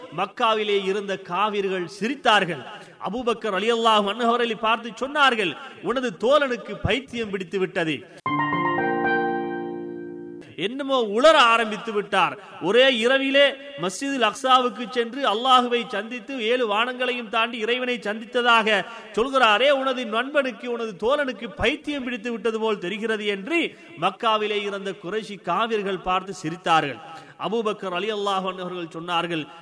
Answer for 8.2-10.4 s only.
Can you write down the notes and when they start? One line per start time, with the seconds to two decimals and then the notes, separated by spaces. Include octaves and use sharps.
8.26 D3 C6
8.39 A#5
8.53 F3 C6
8.65 A#5
8.78 A#3 G5
9.04 A#3 G5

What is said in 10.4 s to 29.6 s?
என்னமோ உளர ஆரம்பித்து விட்டார். ஒரே இரவிலே மஸ்ஜிதுல் அக்சாவுக்கு சென்று அல்லாஹுவை சந்தித்து ஏழு வானங்களையும் தாண்டி இறைவனை சந்தித்ததாக சொல்கிறாரே உனது நண்பனுக்கு உனது தோழனுக்கு பைத்தியம் பிடித்து விட்டது போல் தெரிகிறது என்று மக்காவிலே இருந்த குறைஷி காவிர்கள் பார்த்து சிரித்தார்கள். அபூபக்கர் அலி அல்லாஹ் அவர்கள் சொன்னார்கள்